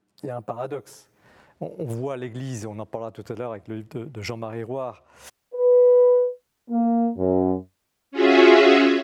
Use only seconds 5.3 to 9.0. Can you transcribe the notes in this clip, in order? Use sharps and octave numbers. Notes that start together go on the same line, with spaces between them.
B4
A#3
F#2
C#4 F4 F#4 G#4 E5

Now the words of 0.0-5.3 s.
y a un paradoxe on, voit l'Église, on en parlera tout à l'heure avec le livre de, Jean-Marie Roire,